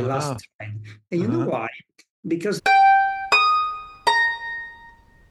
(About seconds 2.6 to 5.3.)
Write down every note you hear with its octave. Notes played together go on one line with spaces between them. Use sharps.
G5
D#6
A#5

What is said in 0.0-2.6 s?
uh-huh. Last Tide. And you uh-huh. know why? Because